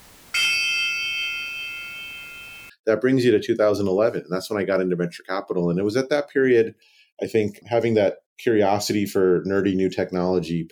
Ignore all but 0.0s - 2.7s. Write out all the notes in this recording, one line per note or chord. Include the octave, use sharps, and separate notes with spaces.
F6 C7 C#7 D#7 E7 G7